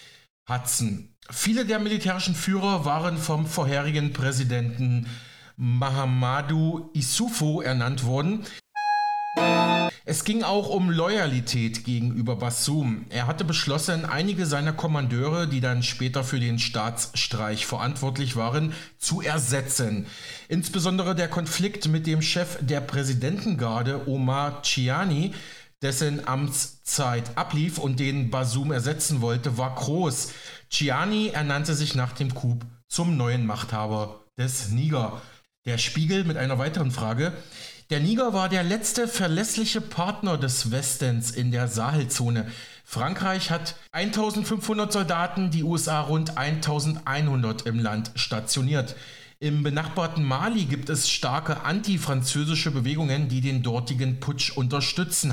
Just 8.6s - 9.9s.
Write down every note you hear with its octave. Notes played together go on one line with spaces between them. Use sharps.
G#5
B2 F3 A#3 E4 A5 D#6